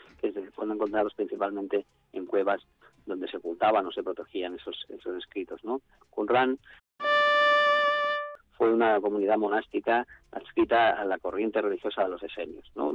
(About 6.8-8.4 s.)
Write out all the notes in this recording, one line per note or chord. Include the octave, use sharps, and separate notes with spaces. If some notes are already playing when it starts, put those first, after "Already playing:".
D5